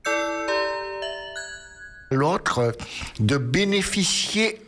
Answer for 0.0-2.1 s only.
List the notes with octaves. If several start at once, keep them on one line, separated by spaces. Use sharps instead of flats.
E4 A4 D5 E6 G6 C#7
G4 D5 A#5
E5 F#7
F#6 G#6